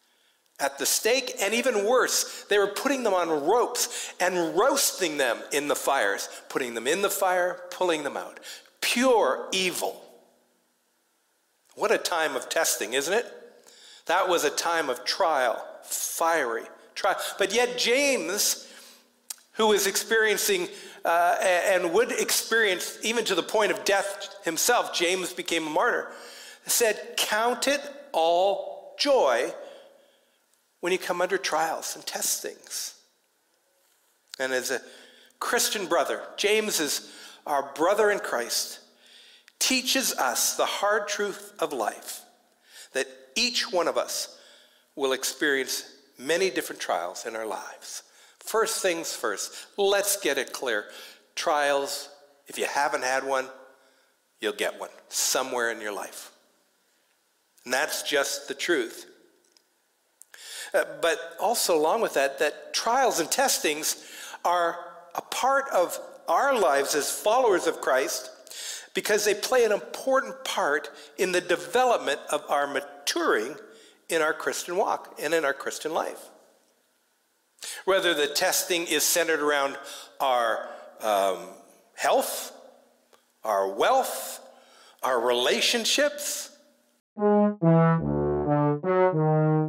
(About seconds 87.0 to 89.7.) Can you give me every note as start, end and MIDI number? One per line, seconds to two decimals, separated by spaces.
87.18 87.46 56
87.62 87.94 52
88.01 88.43 38
88.46 88.71 50
88.84 89.07 54
89.14 89.64 51